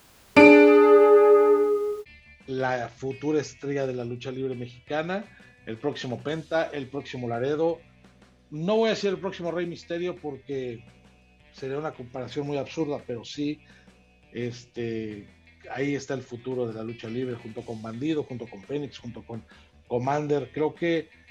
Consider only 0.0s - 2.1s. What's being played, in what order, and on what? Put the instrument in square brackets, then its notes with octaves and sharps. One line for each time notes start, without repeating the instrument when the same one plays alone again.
[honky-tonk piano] D4 D7 [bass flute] G#4